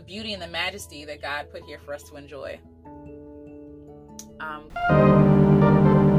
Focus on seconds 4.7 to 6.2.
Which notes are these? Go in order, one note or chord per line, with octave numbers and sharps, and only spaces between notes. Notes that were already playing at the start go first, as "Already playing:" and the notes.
F5
D#2 D3 G3 C5 D#5
A#4 D5
A4 C5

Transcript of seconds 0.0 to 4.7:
beauty and the majesty that God put here for us to enjoy. Um,